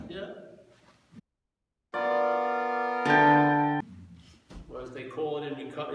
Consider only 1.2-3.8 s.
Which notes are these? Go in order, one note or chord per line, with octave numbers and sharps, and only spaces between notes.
B3 F4 A#4 D5
D3 G5 A5